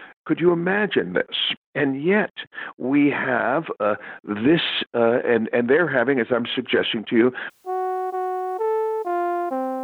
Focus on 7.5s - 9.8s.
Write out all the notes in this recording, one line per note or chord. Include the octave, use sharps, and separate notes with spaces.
F#4
F#4
A4
F4
C4